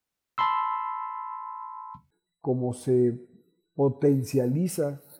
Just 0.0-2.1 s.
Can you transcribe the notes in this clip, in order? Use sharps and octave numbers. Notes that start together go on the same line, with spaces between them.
A5 B5 C6 E6